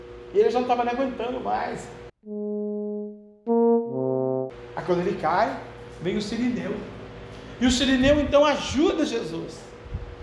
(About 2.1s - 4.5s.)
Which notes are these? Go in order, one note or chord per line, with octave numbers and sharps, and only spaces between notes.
G#3
A#3
C3